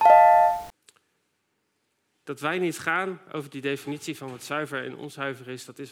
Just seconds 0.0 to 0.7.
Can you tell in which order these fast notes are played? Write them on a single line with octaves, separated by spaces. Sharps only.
A5 F5 D#5